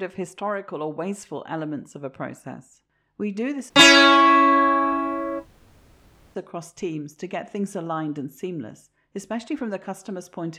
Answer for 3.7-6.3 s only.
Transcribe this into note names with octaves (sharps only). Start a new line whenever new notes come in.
C#4 E4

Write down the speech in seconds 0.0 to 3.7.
of historical or wasteful elements of a process. We do this